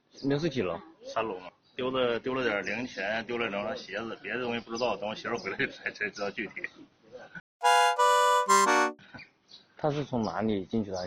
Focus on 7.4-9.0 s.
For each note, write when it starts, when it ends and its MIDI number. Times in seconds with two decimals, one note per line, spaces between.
7.64 7.90 71
7.64 7.90 77
7.64 7.90 80
7.99 8.41 71
7.99 8.41 74
8.49 8.63 55
8.49 8.63 84
8.66 8.85 58
8.66 8.85 62
8.66 8.85 66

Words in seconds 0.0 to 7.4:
那是几楼？三楼嘛，丢了丢了点零钱，丢了两双鞋子，别的东西不知道，等我媳妇回来才才知道具体。